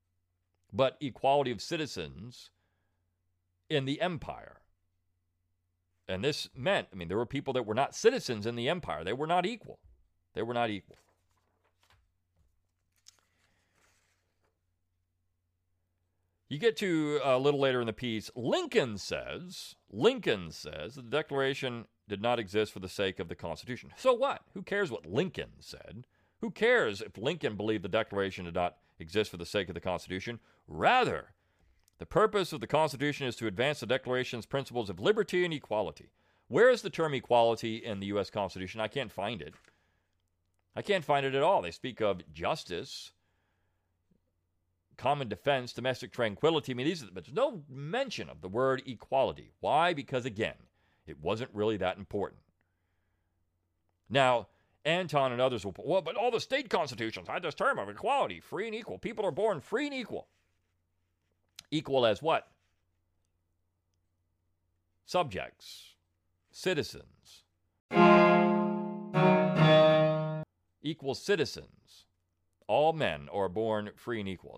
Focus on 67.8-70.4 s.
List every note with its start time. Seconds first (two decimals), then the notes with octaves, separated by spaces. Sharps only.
67.92 F3 G#3
69.14 D#3 F#3
69.56 D#3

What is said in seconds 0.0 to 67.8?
But equality of citizens in the empire. And this meant, I mean, there were people that were not citizens in the empire. They were not equal. They were not equal. You get to uh, a little later in the piece, Lincoln says, Lincoln says the Declaration did not exist for the sake of the Constitution. So what? Who cares what Lincoln said? Who cares if Lincoln believed the Declaration did not exist for the sake of the Constitution? Rather, the purpose of the Constitution is to advance the Declaration's principles of liberty and equality. Where is the term equality in the U.S. Constitution? I can't find it. I can't find it at all. They speak of justice, common defense, domestic tranquility. I mean, these are, but there's no mention of the word equality. Why? Because again, it wasn't really that important. Now, Anton and others will put, well, but all the state constitutions had this term of equality, free and equal. People are born free and equal. Equal as what? Subjects, citizens,